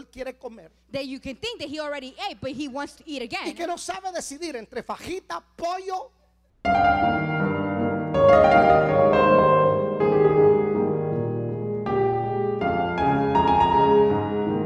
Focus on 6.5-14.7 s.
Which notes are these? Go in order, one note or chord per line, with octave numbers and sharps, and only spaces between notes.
G2 F5
G5
F5
D#3 A#3
G2
D#3 A#3
G#2 C#5
F5
D#5
G5
D#3 G3 A#3 F5
D#5
G#2 C#5
C5
D#3 G3 A#3
C5
G#2
D#3 G3 A#3 G#4
G4
G#4
G#2
D#3 G3 A#3
A#2
G#3
A#2 G4
G#3
F2 F5
C#3 G#3 G#5
F2 A#5
G#5
A#5
C#3 G#3
G#2
D#3 A#3